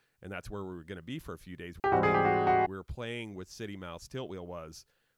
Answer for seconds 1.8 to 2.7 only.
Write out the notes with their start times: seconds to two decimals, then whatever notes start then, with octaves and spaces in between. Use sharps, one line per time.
1.84 G4
1.92 G#2 E3 G3 C4 F#4
2.03 G#4
2.14 G4
2.25 F#4
2.47 F#4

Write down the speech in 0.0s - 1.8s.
and that's where we were going to be for a few days.